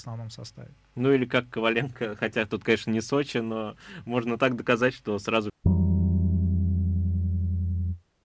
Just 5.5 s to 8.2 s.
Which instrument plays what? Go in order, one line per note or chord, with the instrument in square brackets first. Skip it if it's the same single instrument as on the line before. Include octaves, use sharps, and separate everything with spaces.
[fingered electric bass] F2 E3 F#3 G3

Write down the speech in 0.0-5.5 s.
основном составе. Ну или как Коваленко, хотя тут, конечно, не Сочи, но можно так доказать, что сразу